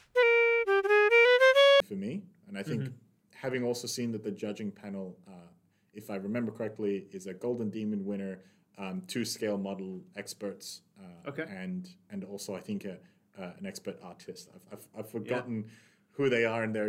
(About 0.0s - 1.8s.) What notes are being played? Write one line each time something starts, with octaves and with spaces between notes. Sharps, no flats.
B4
A#4
G4
G4
G#4
A#4
B4
C5
C#5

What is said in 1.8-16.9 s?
for me and i think Mm-hmm. having also seen that the judging panel uh, if i remember correctly is a golden demon winner um, two scale model experts uh, Okay. and and also i think a, uh, an expert artist i've, I've, I've forgotten who they are and their